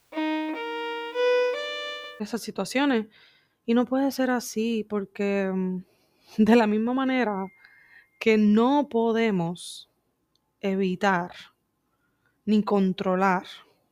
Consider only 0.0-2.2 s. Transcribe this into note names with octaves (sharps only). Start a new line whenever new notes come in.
D#4
A#4
B4
D5